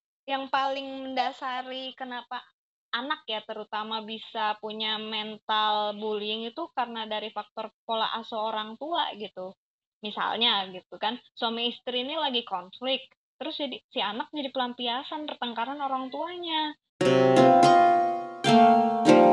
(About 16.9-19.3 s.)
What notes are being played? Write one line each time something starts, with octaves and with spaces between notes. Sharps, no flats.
C3 F#3
B3 C4 F4
F4 D#5 C#6
A3 A#3 F5 G5
F3 G3 A#3 D#4